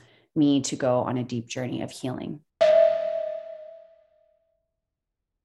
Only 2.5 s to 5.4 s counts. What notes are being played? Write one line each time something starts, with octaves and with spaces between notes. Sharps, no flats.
D#5 E5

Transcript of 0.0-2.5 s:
me to go on a deep journey of healing.